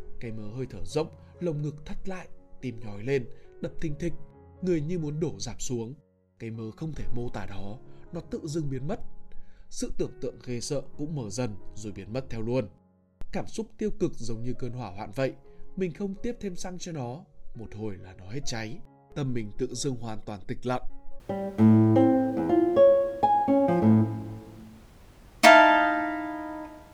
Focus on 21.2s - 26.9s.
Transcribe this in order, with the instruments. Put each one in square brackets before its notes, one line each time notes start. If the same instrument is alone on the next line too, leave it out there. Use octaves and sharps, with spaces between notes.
[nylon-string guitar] G3
A2
C4
E2
F4
C#5
G#5
C#4
F3
A2
[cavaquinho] D#4 E4 F5 A5